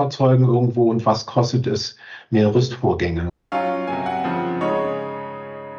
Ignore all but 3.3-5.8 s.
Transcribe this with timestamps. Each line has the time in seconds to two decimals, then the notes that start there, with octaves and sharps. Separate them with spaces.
3.52 F#3 C#4 F4 F5
3.87 C3 F#3 A#3 G#5
4.06 F#5
4.24 C#3 F3 C4
4.61 C#3 G#3 D#4 C#5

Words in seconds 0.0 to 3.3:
erzeugen irgendwo und was kostet es, mehr Rüstvorgänge.